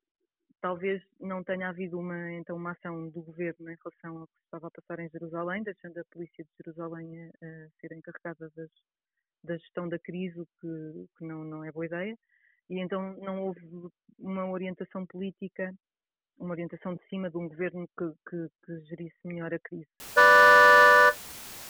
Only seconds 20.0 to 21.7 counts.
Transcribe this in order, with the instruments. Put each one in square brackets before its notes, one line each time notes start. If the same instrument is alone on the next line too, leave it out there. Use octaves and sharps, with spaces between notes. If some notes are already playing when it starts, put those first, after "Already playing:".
[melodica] B4 D5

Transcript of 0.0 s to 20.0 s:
talvez não tenha havido uma então uma ação do governo em relação ao que estava a passar em Jerusalém, deixando a polícia de Jerusalém a, a ser encarregada das, da gestão da crise, o que, que não, não é boa ideia. E então não houve uma orientação política, uma orientação de cima de um governo que, que, que gerisse melhor a crise.